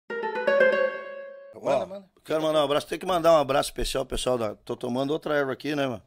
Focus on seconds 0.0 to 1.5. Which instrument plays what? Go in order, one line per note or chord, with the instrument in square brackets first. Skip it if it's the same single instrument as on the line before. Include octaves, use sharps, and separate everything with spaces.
[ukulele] A#4
A4
B4
C#5
C5
C#5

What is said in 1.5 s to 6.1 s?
Manda, Ó, manda. Quero mandar um abraço. Tem que mandar um abraço especial, pessoal. Da... Tô tomando outra erva aqui, né, mano?